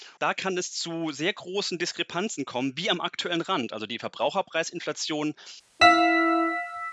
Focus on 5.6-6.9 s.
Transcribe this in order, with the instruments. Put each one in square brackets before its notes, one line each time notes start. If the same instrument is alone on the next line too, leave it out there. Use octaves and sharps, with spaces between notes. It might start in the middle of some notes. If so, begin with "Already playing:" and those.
[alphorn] E4 [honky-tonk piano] F5 [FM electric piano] E6 B6